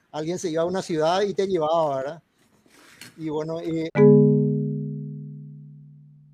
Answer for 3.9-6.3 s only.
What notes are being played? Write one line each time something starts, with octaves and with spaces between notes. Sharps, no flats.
D3 G#3 B3 G#4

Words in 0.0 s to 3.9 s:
alguien se iba a una ciudad y te llevaba, ¿verdad? Y bueno,